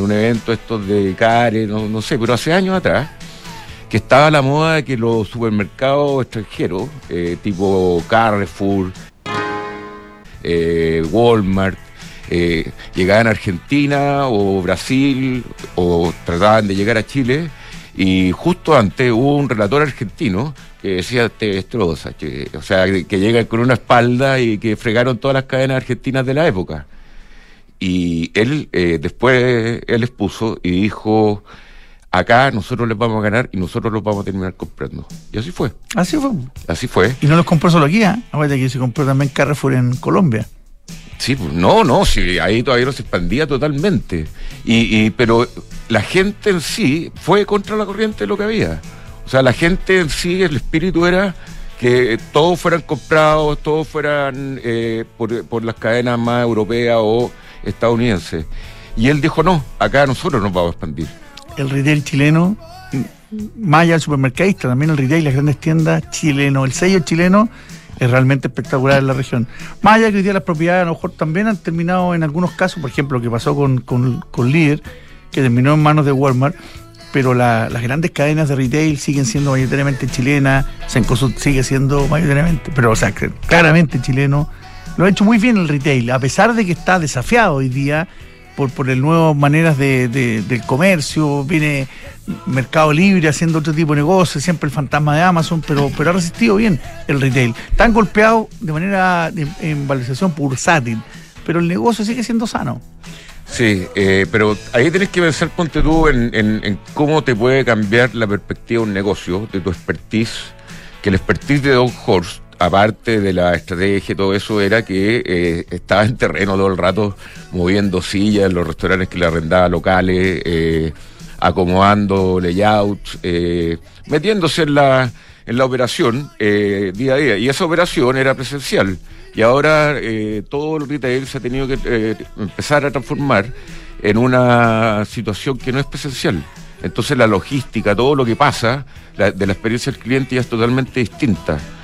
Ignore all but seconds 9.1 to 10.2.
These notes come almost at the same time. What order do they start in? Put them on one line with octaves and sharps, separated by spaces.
G#4 F4 A#3 G#3 D#4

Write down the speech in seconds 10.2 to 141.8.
eh, Walmart, eh, llegaban a Argentina o Brasil o trataban de llegar a Chile y justo antes hubo un relator argentino que decía te destroza, o sea, que, que llega con una espalda y que fregaron todas las cadenas argentinas de la época. Y él eh, después, él expuso y dijo, acá nosotros les vamos a ganar y nosotros los vamos a terminar comprando. Y así fue. Así fue. Así fue. Y no los compró solo aquí, ¿eh? que se compró también Carrefour en Colombia. Sí, pues no, no, sí, ahí todavía no se expandía totalmente. Y, y, pero la gente en sí fue contra la corriente de lo que había. O sea, la gente en sí, el espíritu era que todos fueran comprados, todos fueran eh, por, por las cadenas más europeas o estadounidense. Y él dijo, no, acá nosotros nos vamos a expandir. El retail chileno, allá del supermercadista, también el retail, las grandes tiendas chileno, el sello chileno es realmente espectacular en la región. Más que hoy día las propiedades a lo mejor también han terminado en algunos casos, por ejemplo, lo que pasó con, con, con Líder, que terminó en manos de Walmart, pero las grandes cadenas de retail siguen siendo mayoritariamente chilenas, Sencosud sigue siendo mayoritariamente, pero o sea, claramente chileno lo ha hecho muy bien el retail, a pesar de que está desafiado hoy día por, por el nuevas maneras de, del comercio, viene Mercado Libre haciendo otro tipo de negocio, siempre el fantasma de Amazon, pero, pero ha resistido bien el retail. Están golpeado de manera en valorización bursátil, pero el negocio sigue siendo sano. Sí, eh, pero ahí tenés que pensar, ponte tú, en, en, cómo te puede cambiar la perspectiva de un negocio, de tu expertise, que el expertise de Don Horst aparte de la estrategia y todo eso, era que eh, estaba en terreno todo el rato moviendo sillas en los restaurantes que le arrendaba locales, eh, acomodando layouts, eh, metiéndose en la, en la operación día a día. Y esa operación era presencial. Y ahora todo el retail se ha tenido que empezar a transformar en una situación que no es presencial. Entonces la logística, todo lo que pasa de la experiencia del cliente ya es totalmente distinta